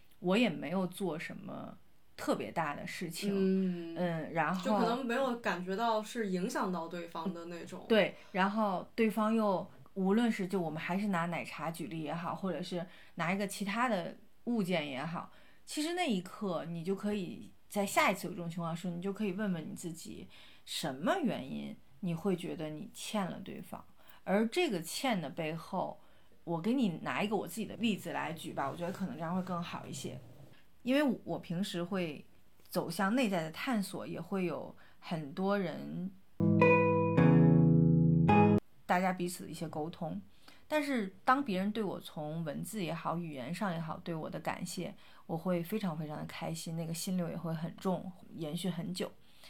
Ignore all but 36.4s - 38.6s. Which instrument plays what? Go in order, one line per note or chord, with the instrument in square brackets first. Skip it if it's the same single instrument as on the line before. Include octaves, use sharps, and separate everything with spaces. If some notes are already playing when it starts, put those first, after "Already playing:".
Already playing: [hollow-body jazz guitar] G#2 E3
B4
E2 C#3 E3
G#2 E3 G#4